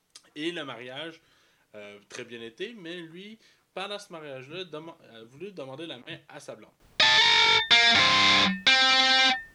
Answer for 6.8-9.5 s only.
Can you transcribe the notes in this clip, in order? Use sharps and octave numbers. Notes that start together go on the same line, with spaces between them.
D#5 A5
A4 A#5
A#3
G2 C5
C4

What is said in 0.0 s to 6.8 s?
Et le mariage, euh, très bien été, mais lui, pendant ce mariage-là, a voulu demander la main à sa blonde.